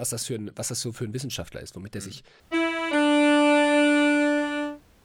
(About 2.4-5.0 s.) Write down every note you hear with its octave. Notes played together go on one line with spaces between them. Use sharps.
E4
D4